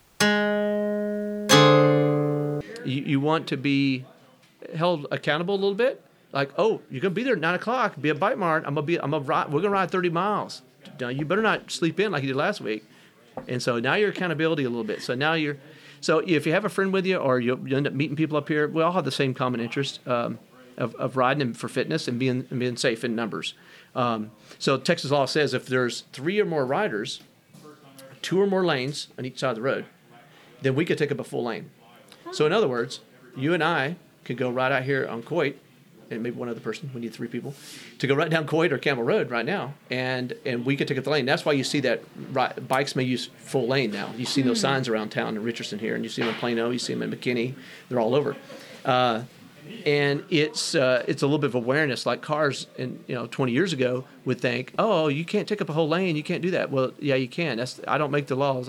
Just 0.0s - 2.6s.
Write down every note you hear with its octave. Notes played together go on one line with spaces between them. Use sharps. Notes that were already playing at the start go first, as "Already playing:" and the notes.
G#3
D3 G#4 C5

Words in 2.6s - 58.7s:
You, you want to be held accountable a little bit. Like, oh, you're gonna be there at nine o'clock. Be a bike mart. I'm gonna be. I'm gonna ride. We're gonna ride 30 miles. Now, you better not sleep in like you did last week. And so now your accountability a little bit. So now you're. So if you have a friend with you, or you end up meeting people up here, we all have the same common interest um, of, of riding for fitness and being and being safe in numbers. Um, so Texas law says if there's three or more riders, two or more lanes on each side of the road, then we could take up a full lane. So in other words, you and I could go right out here on Coit, and maybe one other person. We need three people to go right down Coit or Campbell Road right now, and and we could take up the lane. That's why you see that right, bikes may use full lane now. You see those signs around town in Richardson here, and you see them in Plano, you see them in McKinney. They're all over. Uh, and it's uh, it's a little bit of awareness. Like cars, in you know, 20 years ago would think, oh, you can't take up a whole lane, you can't do that. Well, yeah, you can. That's I don't make the laws.